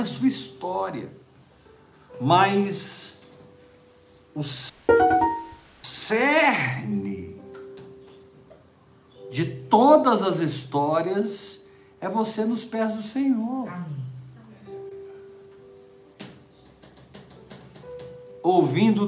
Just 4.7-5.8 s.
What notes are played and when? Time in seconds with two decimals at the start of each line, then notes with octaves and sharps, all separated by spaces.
4.89 A#4
5.00 F#5
5.10 F#5
5.21 A#5